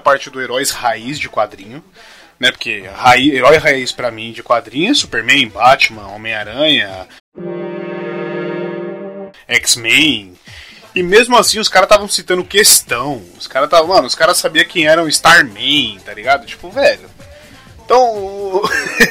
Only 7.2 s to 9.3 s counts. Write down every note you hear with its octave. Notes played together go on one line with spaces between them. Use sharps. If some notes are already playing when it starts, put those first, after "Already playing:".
D#3 F3 G3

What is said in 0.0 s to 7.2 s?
parte do heróis raiz de quadrinho. Né, porque raiz, herói raiz pra mim de quadrinho é Superman, Batman, Homem-Aranha,